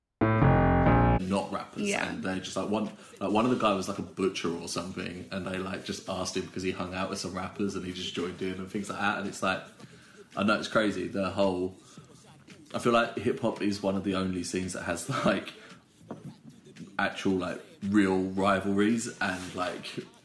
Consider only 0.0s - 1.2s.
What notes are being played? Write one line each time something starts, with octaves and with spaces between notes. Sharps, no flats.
A2
F1
A#1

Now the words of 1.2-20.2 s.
not rappers. Yeah. And they're just like one like one of the guy was like a butcher or something and they like just asked him because he hung out with some rappers and he just joined in and things like that and it's like I know it's crazy, the whole I feel like hip hop is one of the only scenes that has like actual like real rivalries and like